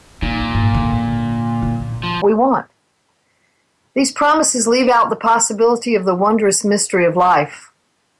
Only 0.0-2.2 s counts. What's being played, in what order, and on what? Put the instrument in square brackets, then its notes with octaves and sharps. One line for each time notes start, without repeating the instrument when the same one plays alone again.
[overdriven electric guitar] A#2 [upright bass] D#4
[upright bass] G#2
D3
F4
[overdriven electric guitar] F3